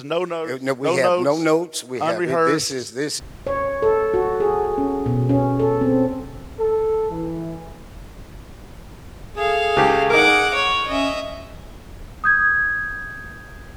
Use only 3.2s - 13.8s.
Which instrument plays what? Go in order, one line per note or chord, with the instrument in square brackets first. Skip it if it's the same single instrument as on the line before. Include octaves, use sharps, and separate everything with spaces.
[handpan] C#5
A4
F#4
G#4
C#4
B2
C#4
A4
C4
[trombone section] A4
E3
[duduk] G#4 [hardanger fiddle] A4 F5
[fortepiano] C#2 G4
[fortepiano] D#4 A#4 [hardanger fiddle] F#5 D6
[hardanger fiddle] C#5
[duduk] C#4 [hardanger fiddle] D#5 E5
[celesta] D#6 G6 G#6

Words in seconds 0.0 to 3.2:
no notes. no, we no have notes, no notes. We have unrehearsed. this is this